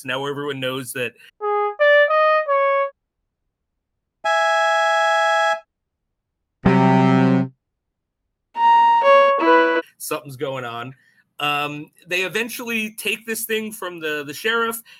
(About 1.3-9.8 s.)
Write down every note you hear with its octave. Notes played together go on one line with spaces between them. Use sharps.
G#4
D5
D#5
C#5
E5 G#5
C3 F#3 G3
A#5
C#5
E4 B4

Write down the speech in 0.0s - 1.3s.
So now everyone knows that